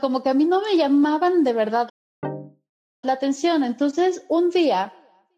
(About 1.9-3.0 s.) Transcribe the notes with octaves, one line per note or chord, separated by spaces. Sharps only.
D3 G3 C4 D#4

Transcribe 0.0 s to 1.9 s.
como que a mí no me llamaban de verdad